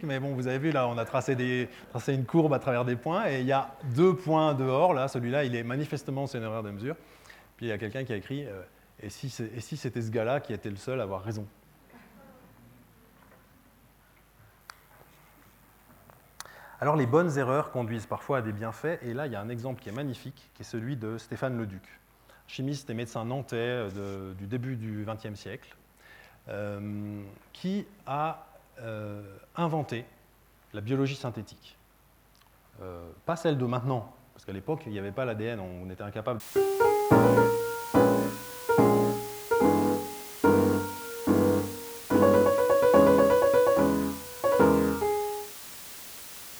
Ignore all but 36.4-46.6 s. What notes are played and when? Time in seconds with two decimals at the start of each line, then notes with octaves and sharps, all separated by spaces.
36.56 G4
36.80 A#4
36.84 G#4
37.11 A#1 A#2 G#3 C#4 A#4
37.23 B4
37.37 A#4
37.94 A#1 A#2 G#3 C#4 B4
38.69 A#4
38.78 A#1 A#2 G#3 C#4 G#4
39.51 A#4
39.60 G1 G2 E3 G#3 B3 G#4
40.44 G1 G2 E3 G#3 B3 A#4
41.27 G1 G2 E3 G#3 B3
42.10 G1 G2 E3 G#3 B3 B4
42.22 C#5
42.34 B4
42.46 C#5
42.58 B4
42.70 C#5
42.82 B4
42.94 E2 C#3 G#3 C#5
43.07 B4
43.18 C#5
43.30 B4
43.42 C#5
43.54 B4
43.67 C#5
43.76 E2 C#3 G#3 B4
44.44 C#5
44.52 B4
44.59 E2 C#3 G#3 A#4
45.01 G#4